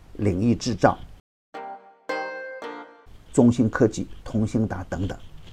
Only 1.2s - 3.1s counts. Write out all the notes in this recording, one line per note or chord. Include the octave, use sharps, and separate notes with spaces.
C3 G3 A#3
D#3 G3 C5
D3 F3 A#3